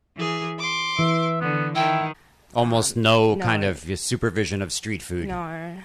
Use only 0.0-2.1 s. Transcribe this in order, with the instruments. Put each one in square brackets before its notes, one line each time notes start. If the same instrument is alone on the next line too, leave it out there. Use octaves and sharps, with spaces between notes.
[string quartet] E3 G#4
C6 D6
[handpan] E3 [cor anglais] E5
[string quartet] D3 [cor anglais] B3
[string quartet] D#3 [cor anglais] E4 [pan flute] G5